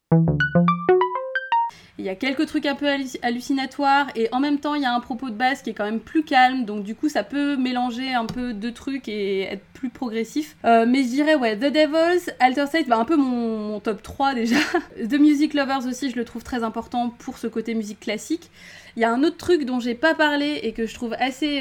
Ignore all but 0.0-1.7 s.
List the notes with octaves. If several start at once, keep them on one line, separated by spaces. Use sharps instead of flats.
E3
D2
F#6
F3
D6
F#4
B5
C5
G6
A#5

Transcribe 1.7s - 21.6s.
Il y a quelques trucs un peu halluc- hallucinatoires et en même temps il y a un propos de base qui est quand même plus calme donc du coup ça peut mélanger un peu deux trucs et être plus progressif. Euh, mais je dirais ouais The Devils, Alter State, bah, un peu mon, mon top 3 déjà. The Music Lovers aussi je le trouve très important pour ce côté musique classique. Il y a un autre truc dont j'ai pas parlé et que je trouve assez